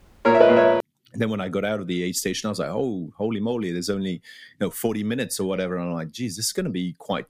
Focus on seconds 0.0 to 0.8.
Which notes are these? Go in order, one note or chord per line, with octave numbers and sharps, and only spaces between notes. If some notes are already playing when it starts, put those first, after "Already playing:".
A#2 A#4 C#5
E5
B4 D#5
A#2
C#5 E5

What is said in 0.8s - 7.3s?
and then when I got out of the aid station, I was like, "Oh, holy moly! There's only you know 40 minutes or whatever." And I'm like, "Geez, this is going to be quite